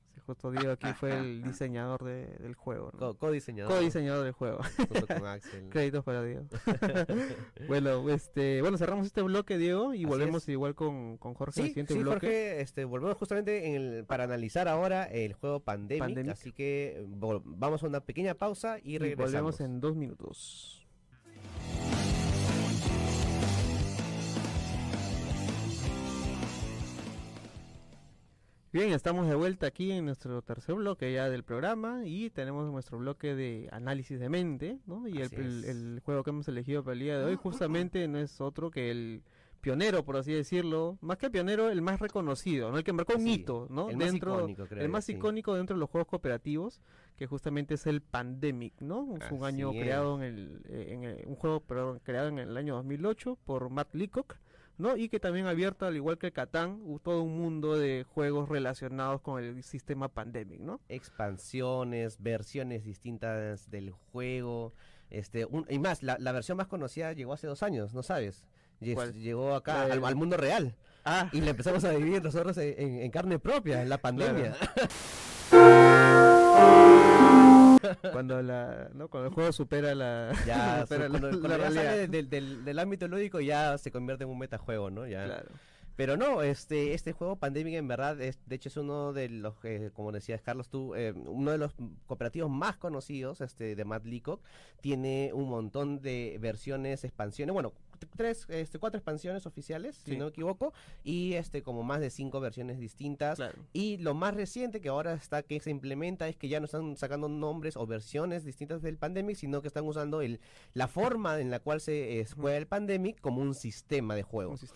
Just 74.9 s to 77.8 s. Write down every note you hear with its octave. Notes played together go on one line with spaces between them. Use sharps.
C3 F4 A#4
G#2 D3 G3
C4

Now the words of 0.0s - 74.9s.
Justo Diego aquí fue el diseñador del juego. ¿no? Co-diseñador. Co-diseñador del juego. Créditos para Diego. bueno, este, bueno, cerramos este bloque, Diego, y volvemos igual con, con Jorge sí, siguiente sí, Jorge, este, volvemos justamente en el, para analizar ahora el juego Pandemic, Así que vamos a una pequeña pausa y regresamos. Y volvemos en dos minutos. Bien, estamos de vuelta aquí en nuestro tercer bloque ya del programa y tenemos nuestro bloque de análisis de mente, ¿no? Y el, juego que hemos elegido para el día de hoy justamente no es otro que el pionero, por así decirlo, más que pionero, el más reconocido, ¿no? El que marcó un hito, ¿no? El dentro, más icónico, creo El más icónico dentro de los juegos cooperativos, que justamente es el Pandemic, ¿no? Es un año creado en el, eh, en un juego perdón, creado en el año 2008 por Matt Leacock ¿no? Y que también ha abierto, al igual que Catán, todo un mundo de juegos relacionados con el sistema pandemic, ¿no? Expansiones, versiones distintas del juego, este, y más, la, versión más conocida llegó hace dos años, ¿no sabes? Llegó acá al, mundo real. Ah. Y le empezamos a vivir nosotros en, carne propia, en la pandemia.